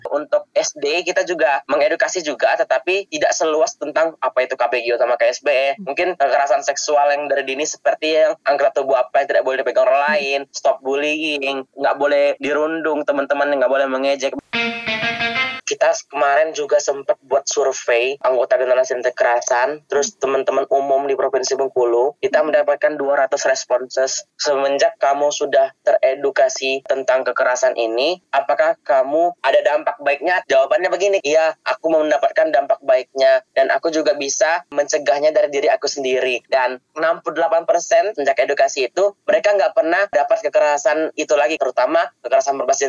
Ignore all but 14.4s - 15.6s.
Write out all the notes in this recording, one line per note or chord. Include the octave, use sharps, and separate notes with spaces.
A#3
A3
A#3
A#3
C4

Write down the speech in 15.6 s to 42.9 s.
Kita kemarin juga sempat buat survei anggota generasi kekerasan, terus teman-teman umum di Provinsi Bengkulu, kita mendapatkan 200 responses semenjak kamu sudah teredukasi tentang kekerasan ini, apakah kamu ada dampak baiknya? Jawabannya begini, iya, aku mendapatkan dampak baiknya dan aku juga bisa mencegahnya dari diri aku sendiri. Dan 68% sejak edukasi itu, mereka nggak pernah dapat kekerasan itu lagi, terutama kekerasan berbasis